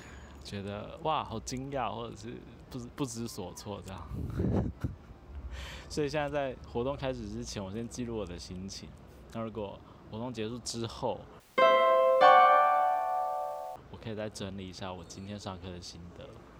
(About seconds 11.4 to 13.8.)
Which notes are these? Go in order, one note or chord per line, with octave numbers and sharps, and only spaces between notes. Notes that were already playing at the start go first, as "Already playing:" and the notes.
C5 E5
D5 F#5 G5 A5 C#6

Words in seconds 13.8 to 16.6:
我可以再整理一下我今天上课的心得，